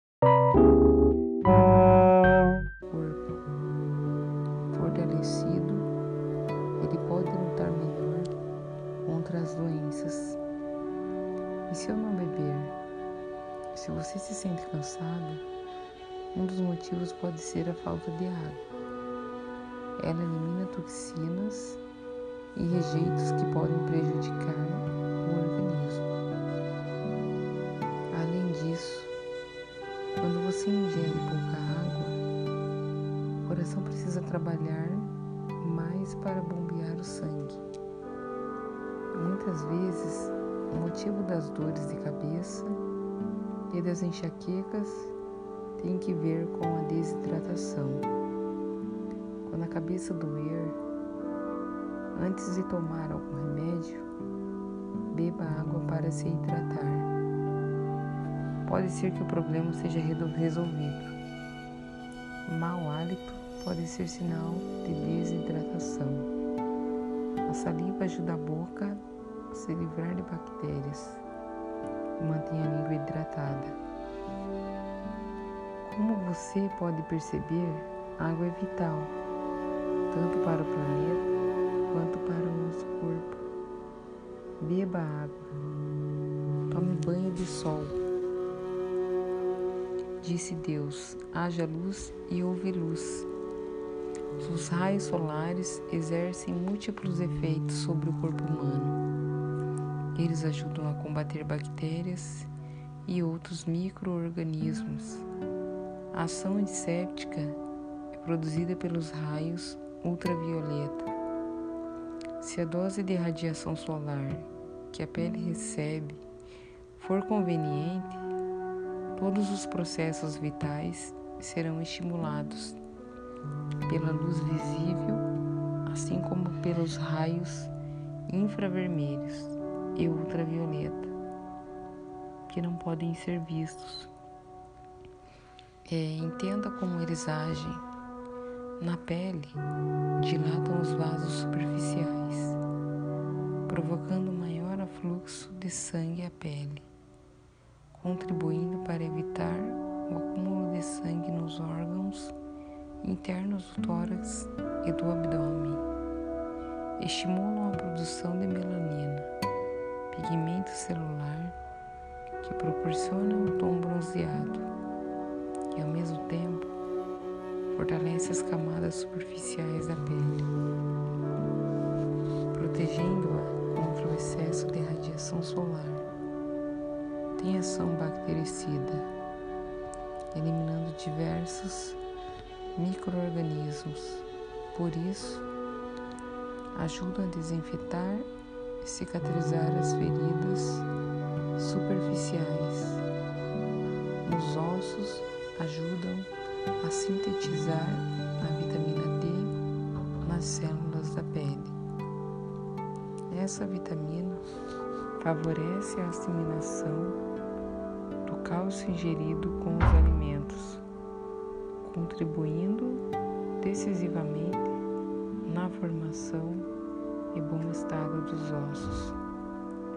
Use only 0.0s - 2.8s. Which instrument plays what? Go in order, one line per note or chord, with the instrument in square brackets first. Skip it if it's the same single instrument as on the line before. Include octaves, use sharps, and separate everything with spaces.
[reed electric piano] C3 B4 D5 [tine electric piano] A#5 B5
[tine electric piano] D2 C#4 G#4 [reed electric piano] B3 E4 G4
[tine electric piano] A1 G#2 B5 [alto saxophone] F#3 [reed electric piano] G3
[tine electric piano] G1 [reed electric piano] G6